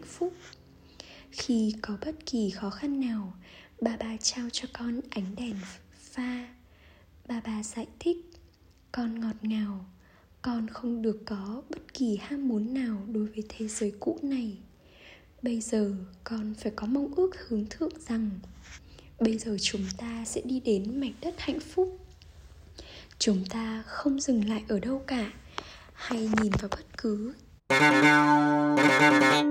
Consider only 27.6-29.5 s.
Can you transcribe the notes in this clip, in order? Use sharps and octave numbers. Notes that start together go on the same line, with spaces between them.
C3
D3
C3
D3
C3
D3
C3
D3
C3
C3
D3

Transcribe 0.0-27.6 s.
phúc. Khi có bất kỳ khó khăn nào, ba ba trao cho con ánh đèn pha. Ba ba giải thích, con ngọt ngào, con không được có bất kỳ ham muốn nào đối với thế giới cũ này bây giờ con phải có mong ước hướng thượng rằng bây giờ chúng ta sẽ đi đến mảnh đất hạnh phúc. Chúng ta không dừng lại ở đâu cả, hay nhìn vào bất cứ